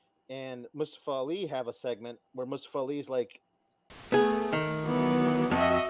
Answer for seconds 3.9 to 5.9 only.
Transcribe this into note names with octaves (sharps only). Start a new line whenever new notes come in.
A3 B3 G#4
D#3
E3 F#3 B3
F2 F#4 D#5 E5